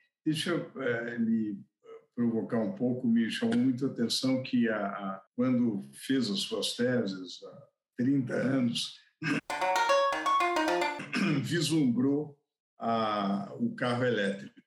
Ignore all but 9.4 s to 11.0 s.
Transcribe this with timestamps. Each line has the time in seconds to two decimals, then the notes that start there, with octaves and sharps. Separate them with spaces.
9.50 D3
9.61 F#3
9.76 A#4
9.89 C#5
10.12 D#3
10.26 C#6
10.40 F4
10.56 D#4
10.68 F3
10.81 D4